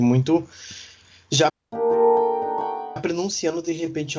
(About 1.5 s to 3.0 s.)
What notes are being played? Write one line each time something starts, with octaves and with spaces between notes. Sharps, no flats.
A#3 D4 D#4 G4
F4 G4 A4 A#4
G5
D4 D#4
F#5 G5 B5 C#6